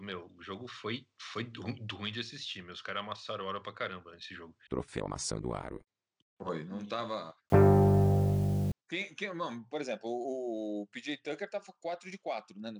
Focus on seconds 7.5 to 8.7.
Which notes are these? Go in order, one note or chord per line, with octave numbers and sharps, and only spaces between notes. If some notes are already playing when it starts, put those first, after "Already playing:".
G1 G2 G3